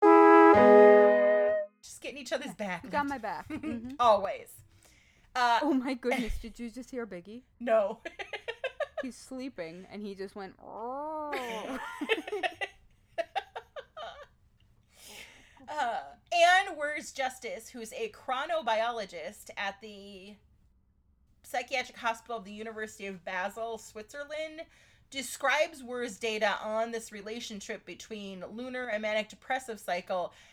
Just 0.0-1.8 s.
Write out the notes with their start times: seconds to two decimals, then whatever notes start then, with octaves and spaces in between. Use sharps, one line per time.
0.03 E4 G#4
0.54 G#3 B3 D#5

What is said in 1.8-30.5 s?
Just getting each other's back. You got my back. Mhm. Always. Uh, Oh my goodness! Did you just hear Biggie? no. He's sleeping, and he just went. "Oh." uh, Anne Wirz-Justice, who's a chronobiologist at the Psychiatric Hospital of the University of Basel, Switzerland, describes Wehr's data on this relationship between lunar and manic depressive cycle